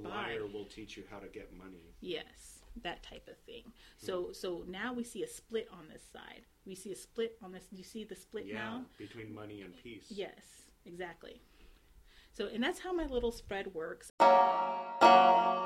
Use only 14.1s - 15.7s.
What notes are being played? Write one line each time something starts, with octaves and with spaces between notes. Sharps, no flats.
F#3 A#3 C#4
F#3 A#3 C#4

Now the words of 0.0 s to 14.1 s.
The liar will teach you how to get money. Yes, that type of thing. Hmm. So so now we see a split on this side. We see a split on this. You see the split Yeah, now? between money and peace. Yes, exactly. So and that's how my little spread works.